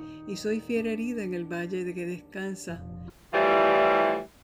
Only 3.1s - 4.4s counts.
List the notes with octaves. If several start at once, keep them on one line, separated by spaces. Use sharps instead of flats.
A2 E3 F3 G3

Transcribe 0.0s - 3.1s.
y soy fiera herida en el valle de que descansa,